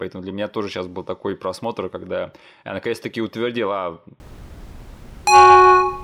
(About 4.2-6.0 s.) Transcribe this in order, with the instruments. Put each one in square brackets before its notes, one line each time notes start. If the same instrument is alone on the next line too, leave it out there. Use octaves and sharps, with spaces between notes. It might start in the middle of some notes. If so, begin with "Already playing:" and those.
[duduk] F#4 [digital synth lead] G#5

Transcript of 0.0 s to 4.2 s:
Поэтому для меня тоже сейчас был такой просмотр, когда я наконец-таки утвердил, а